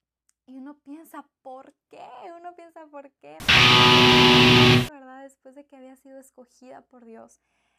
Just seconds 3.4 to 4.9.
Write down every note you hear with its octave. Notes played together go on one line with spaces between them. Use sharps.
D#2 B2